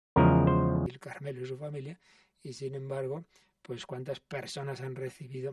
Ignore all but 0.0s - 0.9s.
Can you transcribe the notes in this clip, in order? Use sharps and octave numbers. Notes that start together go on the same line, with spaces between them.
E2 C#3 F3 G#3 A#4
C5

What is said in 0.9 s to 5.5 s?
el Carmelo y su familia, y sin embargo, pues cuántas personas han recibido